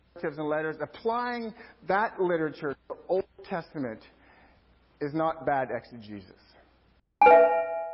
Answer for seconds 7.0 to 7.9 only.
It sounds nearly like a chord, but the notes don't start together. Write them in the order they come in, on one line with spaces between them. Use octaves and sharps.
G#5 B4 E5